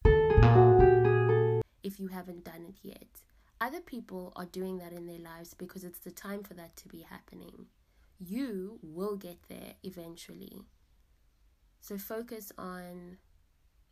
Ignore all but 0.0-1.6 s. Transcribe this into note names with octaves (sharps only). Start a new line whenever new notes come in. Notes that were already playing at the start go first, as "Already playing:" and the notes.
D#3 A4
G#4
A2
A#2
F#4
A#2 G4
G#4
A4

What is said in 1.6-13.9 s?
if you haven't done it yet. Other people are doing that in their lives because it's the time for that to be happening. You will get there eventually. So focus on